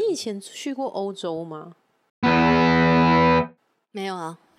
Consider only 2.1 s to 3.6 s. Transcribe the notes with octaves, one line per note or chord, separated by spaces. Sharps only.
E2 B3